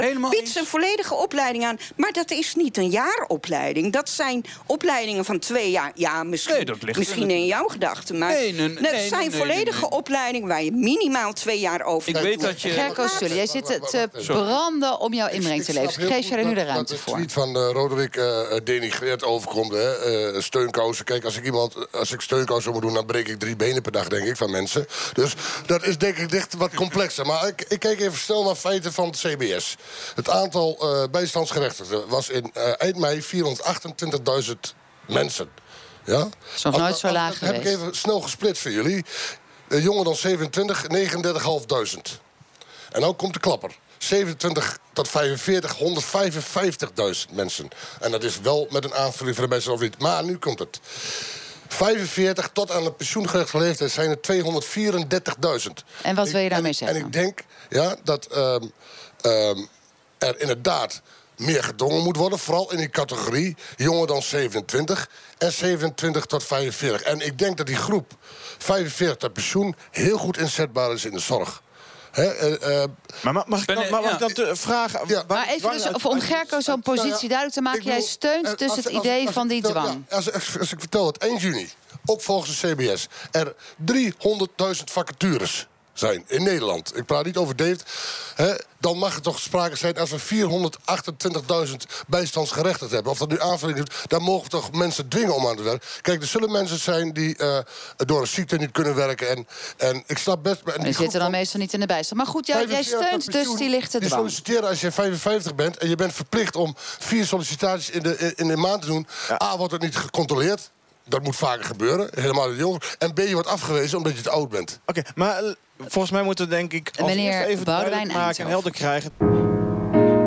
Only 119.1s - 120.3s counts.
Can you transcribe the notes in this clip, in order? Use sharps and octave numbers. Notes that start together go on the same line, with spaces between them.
A#1 G#2 E3 G#3
A#2 G#3 D#4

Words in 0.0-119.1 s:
Helemaal Bied eens. ze een volledige opleiding aan. Maar dat is niet een jaaropleiding. Dat zijn opleidingen van twee jaar. Ja, misschien, Nee, dat ligt- misschien in jouw gedachten. Maar Nee, nee, dat zijn nee, nee, volledige nee, nee. opleidingen waar je minimaal twee jaar over Ik weet dat je... Gerco Sully, jij zit te- Sorry. branden om jouw inbreng te leveren. Geef jij er nu de dat- ruimte dat voor? het van eh, Roderick eh, denigreerd overkomt. Hè? Eh, steunkousen. Kijk, als ik iemand, als ik steunkousen moet doen, dan breek ik drie benen per dag, denk ik, van mensen. Dus dat is denk ik dicht wat complexer. Maar ik, ik kijk even snel naar feiten van het CBS. Het aantal eh, bijstandsgerechtigden was in eh, eind mei 428.000 mensen. Ja? is nog nooit zo laag Heb ik geweest. even snel gesplit voor jullie. Eh, jonger dan 27, 39.500. En nou komt de klapper. 27 tot 45, 155.000 mensen. En dat is wel met een aanvulling van de mensen of niet. Maar nu komt het. 45 tot aan de pensioengerechtigde leeftijd zijn er 234.000. En wat wil je daarmee en, zeggen? En ik denk ja, dat ehm, ehm, er inderdaad meer gedwongen moet worden. Vooral in die categorie jonger dan 27 en 27 tot 45. En ik denk dat die groep 45 tot pensioen heel goed inzetbaar is in de zorg. Hè, eh, eh, Maar ma- mag ik dan, maar mag ja. ik dan te vragen... Ja. waar Maar even dus, of om Gerco zo'n positie Nou ja, duidelijk te maken. Jij steunt eh, dus als- het als- idee als van die vertel- dwang. ja, als, als, als ik vertel dat 1 juni, ook volgens de CBS, er 300.000 vacatures zijn in Nederland. Ik praat niet over Dave. Hè, dan mag er toch sprake zijn als we 428.000 bijstandsgerechtigd hebben. Of dat nu aanvulling is, dan mogen we toch mensen dwingen om aan te werken. Kijk, er zullen mensen zijn die eh, door een ziekte niet kunnen werken. En, en ik snap best... En die zitten dan van- meestal niet in de bijstand. Maar goed, jij, jij 45 steunt dus die lichte Die dwang. solliciteren als je 55 bent en je bent verplicht om vier sollicitaties in de, in de maand te doen. A, wordt het niet gecontroleerd. Dat moet vaker gebeuren, helemaal de jonger. En B, je wordt afgewezen omdat je te oud bent. Oké, maar volgens mij moeten we denk ik als Meneer even Boudewijn duidelijk maken en helder krijgen